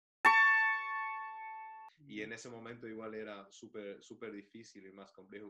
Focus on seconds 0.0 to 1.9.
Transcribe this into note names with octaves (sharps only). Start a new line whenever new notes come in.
A5 C#6